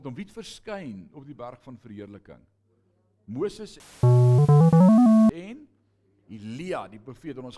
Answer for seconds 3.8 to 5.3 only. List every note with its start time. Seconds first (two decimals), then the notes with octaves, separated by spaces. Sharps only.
4.03 B2
4.38 D3
4.49 D3
4.61 E3
4.73 E3
4.80 F#3
4.88 A3
4.98 B3
5.06 A3